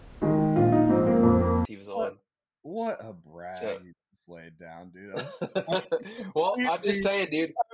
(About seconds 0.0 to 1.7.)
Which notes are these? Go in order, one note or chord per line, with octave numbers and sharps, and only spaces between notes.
D#3 G#3
A#1 F4
D#4
G#2 F3 C4
A#3
F2 C4
A#3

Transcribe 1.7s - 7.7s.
He was on. What a brag So- you just laid down, dude. well, I'm just saying, dude.